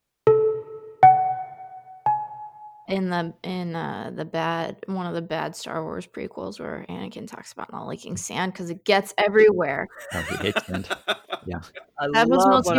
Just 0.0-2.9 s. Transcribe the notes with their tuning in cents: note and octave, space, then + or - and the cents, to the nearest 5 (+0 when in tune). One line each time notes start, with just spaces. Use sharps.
A4 -15
F#5 +25
G#5 +30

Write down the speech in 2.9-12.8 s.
in the in uh, the bad one of the bad Star Wars prequels where Anakin talks about not liking sand because it gets everywhere. Oh, he hates sand. I That was love mostly